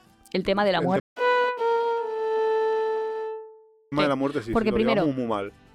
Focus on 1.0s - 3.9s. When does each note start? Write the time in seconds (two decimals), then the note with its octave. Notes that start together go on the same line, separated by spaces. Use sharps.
1.19 B4
1.60 A#4
2.03 A4